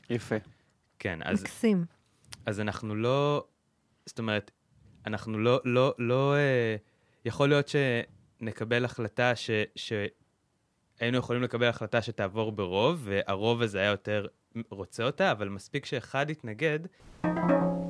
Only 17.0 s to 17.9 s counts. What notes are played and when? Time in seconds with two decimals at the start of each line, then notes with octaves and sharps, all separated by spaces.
17.24 F3 D#4
17.36 E4
17.43 F3
17.49 C#4 D#4
17.61 F3